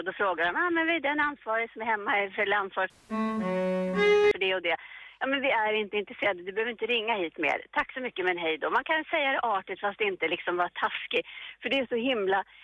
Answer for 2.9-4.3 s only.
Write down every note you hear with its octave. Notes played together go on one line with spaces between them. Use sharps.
A3
F#3
G#4